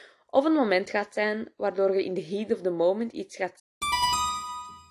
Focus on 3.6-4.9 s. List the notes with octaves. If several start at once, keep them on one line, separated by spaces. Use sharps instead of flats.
D6
B5
B5
D#6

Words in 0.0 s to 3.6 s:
Of een moment gaat zijn waardoor je in the heat of the moment iets gaat